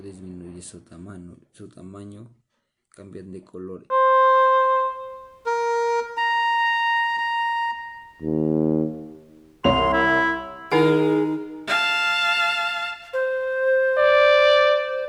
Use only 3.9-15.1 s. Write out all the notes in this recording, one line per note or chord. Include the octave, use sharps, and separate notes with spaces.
C5
A#4
A#5
A#5
D#2
C2 C#5 C6 F7
E4
D#3 G#3 D#4 E4 G#4 A#4 F#5
F5 A5
C5
D5